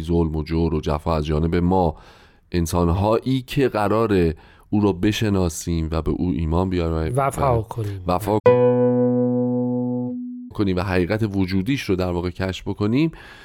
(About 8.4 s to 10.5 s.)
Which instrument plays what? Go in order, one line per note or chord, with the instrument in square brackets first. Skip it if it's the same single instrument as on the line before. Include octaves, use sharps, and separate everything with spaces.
[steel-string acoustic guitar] B2 [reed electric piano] B4